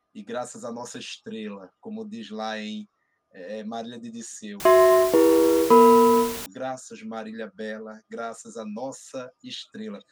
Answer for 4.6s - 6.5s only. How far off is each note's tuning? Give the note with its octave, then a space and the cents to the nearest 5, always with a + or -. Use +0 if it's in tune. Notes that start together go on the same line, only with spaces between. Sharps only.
F#4 +0 E5 +0 C6 +0
E4 +0 G4 +40 B4 -35
B3 -40 A#4 -30 B5 +0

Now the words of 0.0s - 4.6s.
e graças à nossa estrela, como diz lá em é, Marília de Disseu.